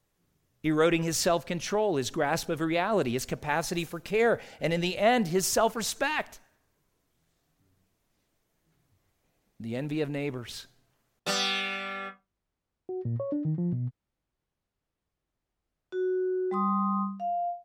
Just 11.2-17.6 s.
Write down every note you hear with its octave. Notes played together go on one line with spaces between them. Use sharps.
G3 B3
F#4
A#2
C#5
D4
D#3
F3
B2
F#4
G3 C6 D#6
F5